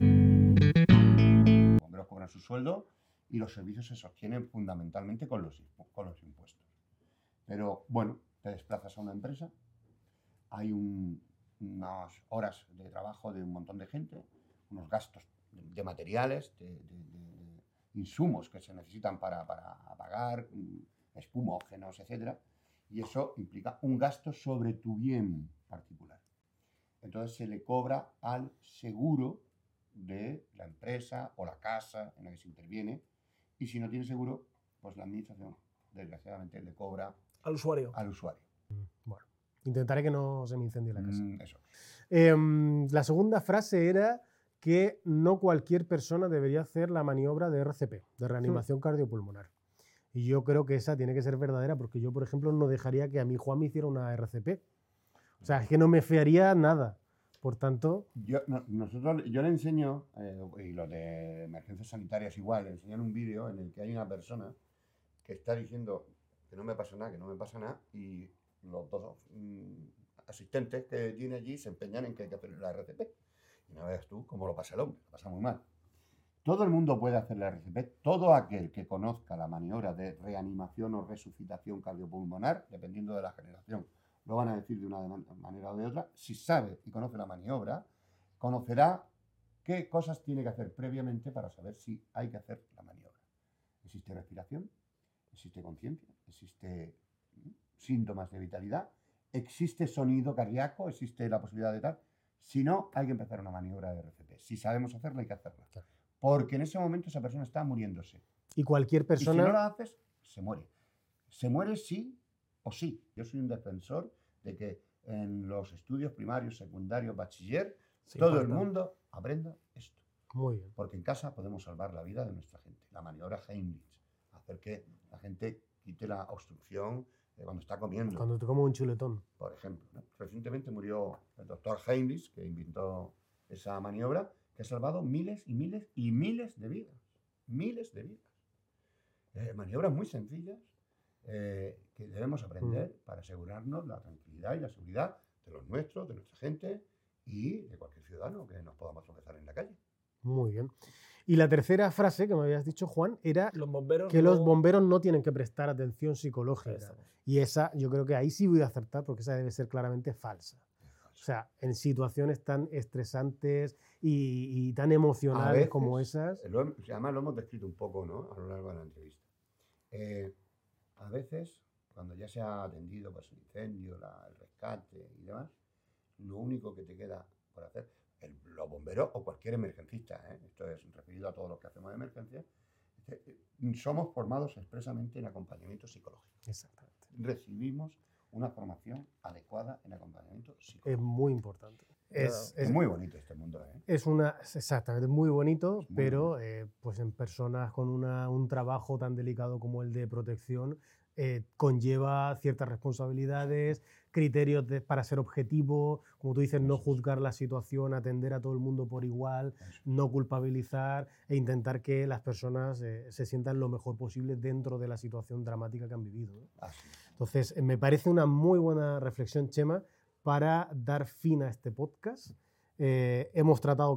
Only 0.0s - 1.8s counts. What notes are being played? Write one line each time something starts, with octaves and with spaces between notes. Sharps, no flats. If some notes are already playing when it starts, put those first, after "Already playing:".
Already playing: A1 G2 D3 B3
E3
D3
E3
A1 A2 F#3
A3
A3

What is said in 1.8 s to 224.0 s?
bomberos cobran su sueldo y los servicios se sostienen fundamentalmente con los, con los impuestos. Pero bueno, te desplazas a una empresa, hay un- unas horas de trabajo de un montón de gente, unos gastos de, materiales, de, de- de- de insumos que se necesitan para, para apagar, mm, espumógenos, etc. Y eso implica un gasto sobre tu bien particular. Entonces se le cobra al seguro de la empresa o la casa en la que se interviene. Y si no tiene seguro, pues la administración, desgraciadamente, le cobra Al usuario. al usuario. Intentaré que no se me incendie la casa. Mm, eso. Em, la segunda frase era que no cualquier persona debería hacer la maniobra de RCP, de reanimación cardiopulmonar. Y yo creo que esa tiene que ser verdadera porque yo, por ejemplo, no dejaría que a mi Juan me hiciera una RCP. O sea, es que no me fiaría nada. Por tanto, Yo, no- nosotros, yo le enseño, eh, y los de emergencias sanitarias igual, le enseñan un vídeo en el que hay una persona que está diciendo que no me pasa nada, que no me pasa nada, y los dos mm, asistentes que tiene allí se empeñan en que hay que hacer la RCP. Y no veas tú cómo lo pasa el hombre, lo pasa muy mal. Todo el mundo puede hacer la RCP, todo aquel que conozca la maniobra de reanimación o resucitación cardiopulmonar, dependiendo de la generación, lo van a decir de una man- manera o de otra. Si sabe y conoce la maniobra, conocerá qué cosas tiene que hacer previamente para saber si hay que hacer la maniobra. Existe respiración, existe conciencia, existe mm, síntomas de vitalidad, existe sonido cardíaco, existe la posibilidad de tal. Si no, hay que empezar una maniobra de RCP. Si sabemos hacerla, hay que hacerla. Claro. Porque en ese momento esa persona está muriéndose. Y cualquier Y si persona. no la haces, se muere. Se muere sí o sí. Yo soy un defensor de que en los estudios primarios, secundarios, bachiller, Sí, todo el mundo aprenda esto. Muy bien. Porque en casa podemos salvar la vida de nuestra gente. La maniobra Heimlich. Hacer que la gente quite la obstrucción cuando está comiendo, Cuando te como un chuletón. por ejemplo. ¿no? Recientemente murió el doctor Heimlich, que inventó esa maniobra, que ha salvado miles y miles y miles de vidas. Miles de vidas. Eh, maniobras muy sencillas eh, que debemos aprender para asegurarnos la tranquilidad y la seguridad de los nuestros, de nuestra gente y de cualquier ciudadano que nos podamos tropezar en la calle. Muy bien. Y la tercera frase que me habías dicho, Juan, era Los bomberos. que los bomberos no tienen que prestar atención psicológica. Y esa, yo creo que ahí sí voy a acertar porque esa debe ser claramente falsa. O sea, en situaciones tan estresantes y, y tan emocionales veces, como esas. Lo además lo hemos descrito un poco ¿no? a lo largo de la entrevista. Eh, a veces, cuando ya se ha atendido pues, el incendio, la- el rescate y demás, lo único que te queda por hacer, el- los bomberos o cualquier emergencista, ¿eh? esto es referido a todos los que hacemos de emergencia, eh, eh, somos formados expresamente en acompañamiento psicológico. Exactamente. Recibimos una formación adecuada en acompañamiento Es psicológico. muy importante. Es, Es, es- muy bonito este mundo. ¿eh? es una, es exactamente, muy bonito, Es muy pero eh, pues en personas con una- un trabajo tan delicado como el de protección eh, conlleva ciertas responsabilidades, criterios de- para ser objetivo, como tú dices, no juzgar la situación, atender a todo el mundo por igual, no culpabilizar e intentar que las personas eh, se sientan lo mejor posible dentro de la situación dramática que han vivido. Entonces, eh, me parece una muy buena reflexión, Chema, para dar fin a este podcast. Eh, hemos tratado